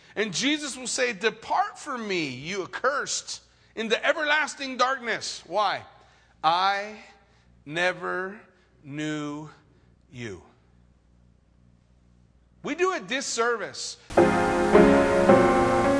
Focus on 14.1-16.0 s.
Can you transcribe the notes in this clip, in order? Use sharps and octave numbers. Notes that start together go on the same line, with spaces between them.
G#2 F3 C4 F4 G#4
F#2 F3 G#3 C#4 F4
A#2 F#3 C4
C#4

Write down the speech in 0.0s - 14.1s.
And Jesus will say, Depart from me, you accursed, into everlasting darkness. Why? I never knew you. We do a disservice.